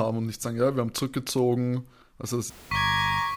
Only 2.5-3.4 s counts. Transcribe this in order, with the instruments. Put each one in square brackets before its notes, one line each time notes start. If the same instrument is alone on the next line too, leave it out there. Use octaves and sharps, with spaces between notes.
[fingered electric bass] G1 [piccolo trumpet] A#5 [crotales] C#6 B6 [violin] D6 G#6